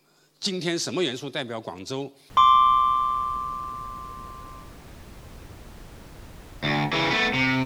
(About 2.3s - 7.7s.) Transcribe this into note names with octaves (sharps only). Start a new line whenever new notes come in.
C6 D6
D2
C#3 E3
A3 B3
C3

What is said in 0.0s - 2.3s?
今天什么元素代表广州，